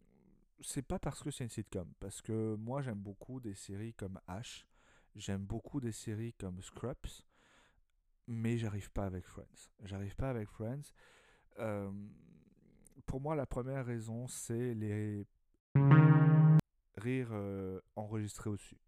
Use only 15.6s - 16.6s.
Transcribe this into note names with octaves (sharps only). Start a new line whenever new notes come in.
C#3
D#3